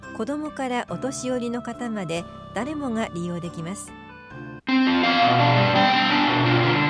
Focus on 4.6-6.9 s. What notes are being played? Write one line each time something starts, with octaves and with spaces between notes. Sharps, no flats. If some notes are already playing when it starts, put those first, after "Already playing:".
C4
F4
B3 F5
B2
D4
G3
B3 G5
B3
D4
B2
F4
D3